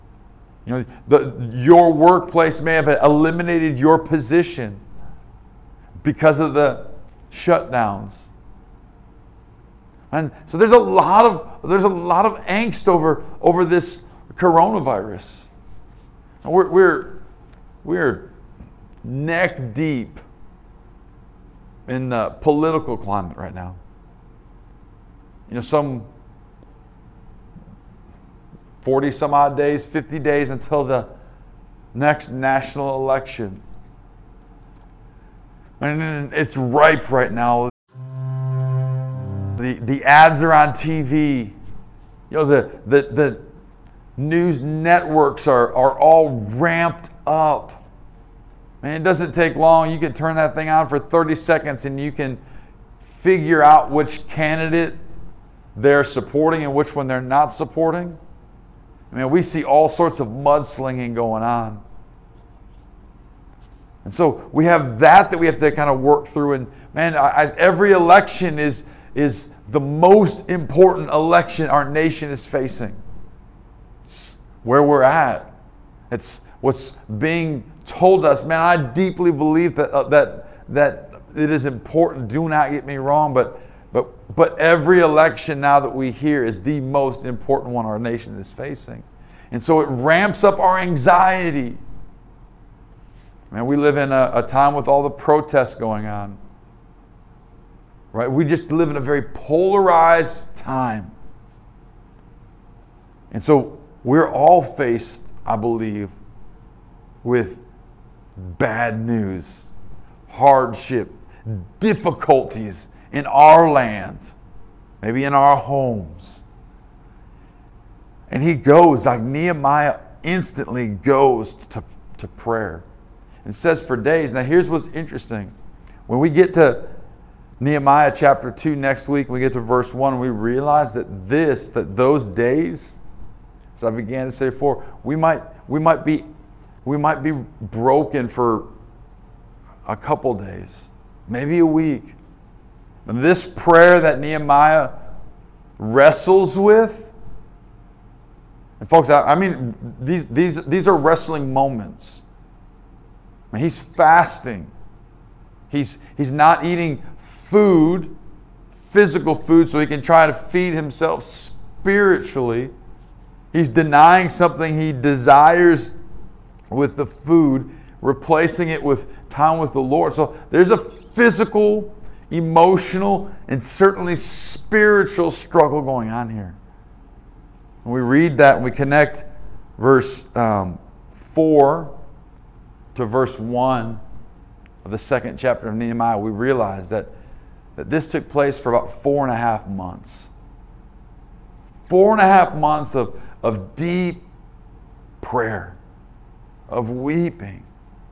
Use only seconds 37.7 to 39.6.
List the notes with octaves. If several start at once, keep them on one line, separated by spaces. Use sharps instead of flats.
C3
G2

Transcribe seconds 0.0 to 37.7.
You know, the, your workplace may have eliminated your position because of the shutdowns. And so there's a lot of there's a lot of angst over over this coronavirus. We're we're we're neck deep in the political climate right now. You know, some 40 some odd days, 50 days until the next national election. And it's ripe right now.